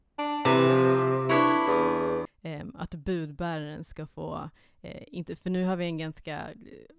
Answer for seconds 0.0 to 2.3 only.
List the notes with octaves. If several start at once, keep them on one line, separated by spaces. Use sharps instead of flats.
D4
C3 E3
F3
D4 E4 B4 C#5
E2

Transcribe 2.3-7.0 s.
Eh, att budbäraren ska få, eh, inte, för nu har vi en ganska eh,